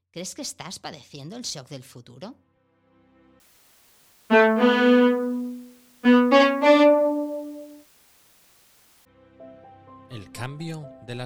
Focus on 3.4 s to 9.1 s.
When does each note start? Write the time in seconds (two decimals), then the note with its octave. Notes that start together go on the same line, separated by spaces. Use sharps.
4.31 A3
4.59 B3
6.05 B3
6.33 C#4
6.62 D4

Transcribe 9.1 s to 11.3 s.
El cambio de la